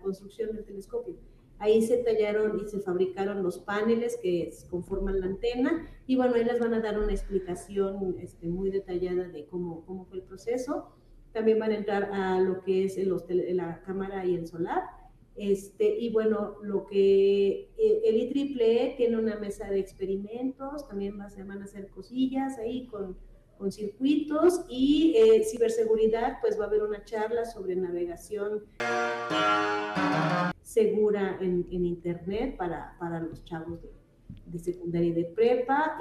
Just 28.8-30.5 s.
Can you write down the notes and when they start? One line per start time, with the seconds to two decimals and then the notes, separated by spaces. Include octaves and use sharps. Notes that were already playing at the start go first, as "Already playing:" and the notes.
Already playing: A#2 A#3
29.30 G#2 G#3
29.95 F#2 F#3
30.12 D#2 D#3
30.22 F#3
30.29 F3